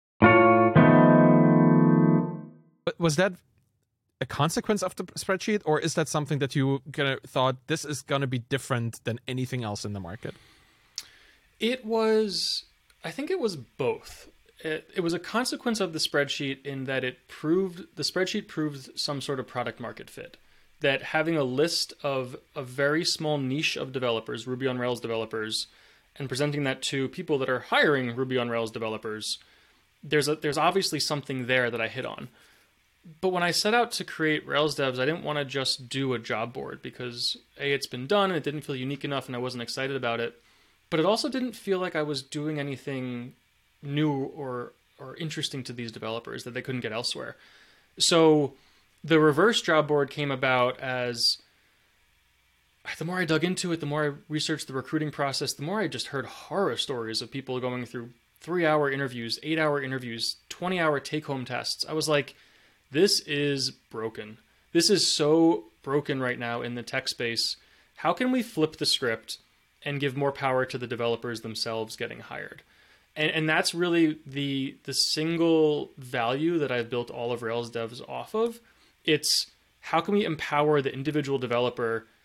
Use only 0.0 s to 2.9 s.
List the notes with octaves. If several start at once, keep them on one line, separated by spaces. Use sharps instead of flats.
A2 F4 C#5
D#3 F3 A3 B3 D#4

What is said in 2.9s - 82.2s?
was that a consequence of the spreadsheet, or is that something that you kind of thought this is going to be different than anything else in the market? It was, I think it was both. It, it, was a consequence of the spreadsheet in that it proved, the spreadsheet proved some sort of product market fit. That having a list of a very small niche of developers, Ruby on Rails developers, and presenting that to people that are hiring Ruby on Rails developers, there's a, there's obviously something there that I hit on. But when I set out to create Rails devs, I didn't want to just do a job board because A, it's been done and it didn't feel unique enough and I wasn't excited about it but it also didn't feel like I was doing anything new or or interesting to these developers that they couldn't get elsewhere. So the reverse job board came about as ah, the more I dug into it, the more I researched the recruiting process, the more I just heard horror stories of people going through three hour interviews, eight hour interviews, 20 hour take home tests. I was like, this is broken. This is so broken right now in the tech space. How can we flip the script and give more power to the developers themselves getting hired. And, and that's really the the single value that I've built all of Rails devs off of. It's how can we empower the individual developer